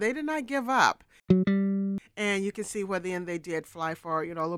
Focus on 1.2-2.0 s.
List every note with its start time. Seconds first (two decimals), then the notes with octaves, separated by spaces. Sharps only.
1.30 F#3
1.47 G3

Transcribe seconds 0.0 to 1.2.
They did not give up,